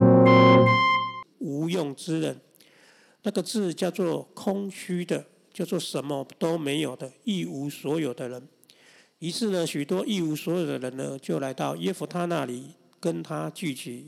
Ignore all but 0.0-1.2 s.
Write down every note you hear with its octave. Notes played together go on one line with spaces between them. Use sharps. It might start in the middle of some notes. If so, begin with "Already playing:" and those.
Already playing: A#2 F#3 C4
C6
C6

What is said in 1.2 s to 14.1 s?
无用之人。那个字叫做空虚的，叫做什么都没有的，一无所有的人。于是呢，许多一无所有的人呢，就来到耶夫他那里跟他聚集。